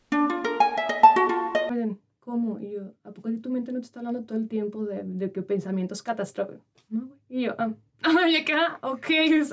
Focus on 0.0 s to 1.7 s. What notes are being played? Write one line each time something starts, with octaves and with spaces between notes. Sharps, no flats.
D4
F4
A#4
G#5
E5
D#5
A5
F#4
F4
D#5